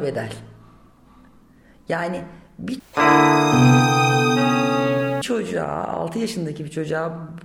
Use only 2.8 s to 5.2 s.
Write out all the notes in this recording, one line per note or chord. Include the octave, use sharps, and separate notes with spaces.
D3 A#3 E4 D#6
C3 B3 A4 G5
C#4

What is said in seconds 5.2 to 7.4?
çocuğa 6 yaşındaki bir çocuğa